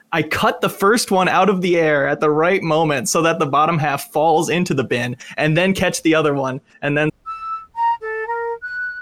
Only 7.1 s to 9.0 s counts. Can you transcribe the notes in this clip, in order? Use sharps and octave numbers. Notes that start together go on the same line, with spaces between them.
E6
A#5
A4
A#4
F#6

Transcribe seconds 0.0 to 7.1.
I cut the first one out of the air at the right moment so that the bottom half falls into the bin, and then catch the other one, and then